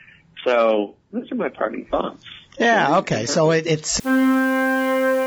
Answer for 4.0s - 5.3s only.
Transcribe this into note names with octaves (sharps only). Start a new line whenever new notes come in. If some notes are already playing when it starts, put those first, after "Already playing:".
C4